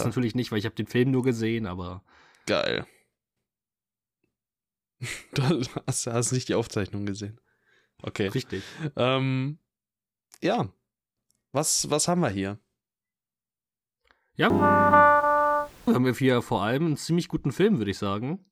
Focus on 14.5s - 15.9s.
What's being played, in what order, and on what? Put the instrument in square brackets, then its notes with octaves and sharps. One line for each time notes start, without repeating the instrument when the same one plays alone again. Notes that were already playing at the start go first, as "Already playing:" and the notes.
Already playing: [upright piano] G2 F3 G#3 C4
[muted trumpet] D4
D4
D4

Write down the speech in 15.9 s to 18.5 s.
wir haben hier vor allem einen ziemlich guten Film, würde ich sagen,